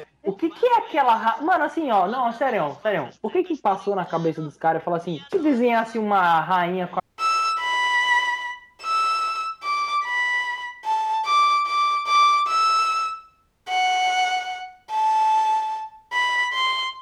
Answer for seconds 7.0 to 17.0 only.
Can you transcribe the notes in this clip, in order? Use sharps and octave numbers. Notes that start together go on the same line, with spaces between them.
E6
B5
E6
D6
B5
A5
D6
D6
D6
E6
F#5
A5
B5
C6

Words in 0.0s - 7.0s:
o que que é aquela ra... Mano, assim, ó, não, sério, sério. O que que passou na cabeça dos caras falou assim, se desenhasse uma rainha com